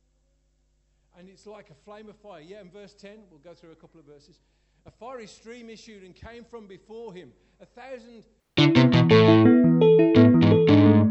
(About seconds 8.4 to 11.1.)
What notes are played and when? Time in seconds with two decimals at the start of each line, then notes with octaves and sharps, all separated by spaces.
8.58 D3 E4
8.76 C3 B3
8.93 B2 E3
9.11 A2 A4
9.28 E4
9.45 B3
9.64 E3
9.81 A4
9.99 E4
10.16 A2 B3
10.34 E3
10.42 G#2
10.52 A4
10.68 G#2 D4
10.86 A3